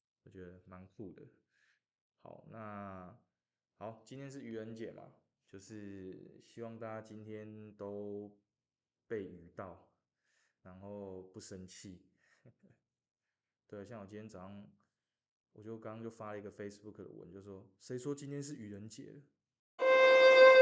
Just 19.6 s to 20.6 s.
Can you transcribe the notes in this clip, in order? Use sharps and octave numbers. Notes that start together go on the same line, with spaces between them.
C5